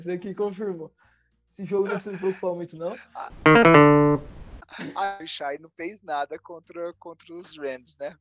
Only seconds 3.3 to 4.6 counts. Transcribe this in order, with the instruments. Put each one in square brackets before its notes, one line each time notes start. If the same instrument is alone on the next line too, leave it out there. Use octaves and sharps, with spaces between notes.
[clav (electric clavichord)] D#3
A#3
E3
D3